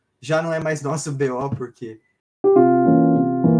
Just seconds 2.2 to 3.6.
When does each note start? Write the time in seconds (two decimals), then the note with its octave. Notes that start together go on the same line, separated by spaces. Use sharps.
2.44 G4
2.55 C3 F4
2.85 E3 A#3 C#4
3.14 C3
3.44 E3 A#3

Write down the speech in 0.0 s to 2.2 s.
já não é mais nosso BO, porque,